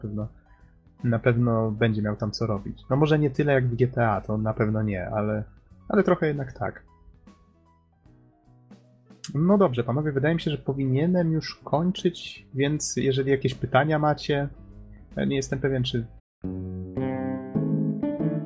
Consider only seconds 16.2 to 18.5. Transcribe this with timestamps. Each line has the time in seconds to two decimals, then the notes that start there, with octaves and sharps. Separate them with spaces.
16.44 F#2
16.97 G2 C3
17.55 D#3 G#3 A3 C4
18.03 D4
18.19 D#3 E3 A3 D4